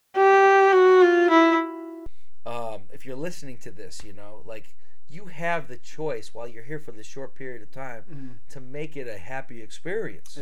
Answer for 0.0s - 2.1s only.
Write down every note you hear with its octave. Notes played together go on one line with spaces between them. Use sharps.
G4
F#4
F4
E4